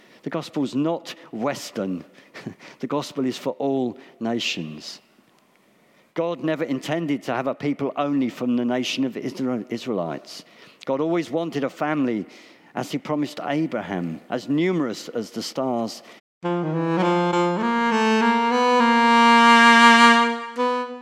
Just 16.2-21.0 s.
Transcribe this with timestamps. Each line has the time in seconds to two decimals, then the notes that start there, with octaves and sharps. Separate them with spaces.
16.44 F3
16.63 D#3
16.74 E3
16.97 F#3
17.03 F3
17.33 F3
17.58 A3
17.62 A#3
17.91 A3
18.21 A#3
18.51 B3
18.80 A#3
20.58 B3